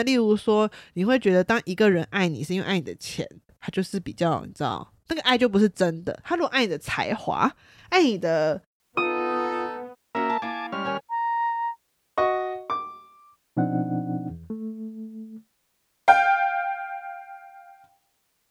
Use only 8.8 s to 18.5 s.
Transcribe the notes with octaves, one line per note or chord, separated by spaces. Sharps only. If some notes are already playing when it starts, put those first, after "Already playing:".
B3 D#4 F4 A4 D#6
A#3 C#4 F#4 A#4 E5
A5
A#3 E4 G#5 A5 D6
G3 G#3 C#4 F6
D#3 C#5 G#5
A#5
F#4 D#5 C#6
D6
B2 F3 C4 D4 D#4 F#5
E2
A3
F5 G5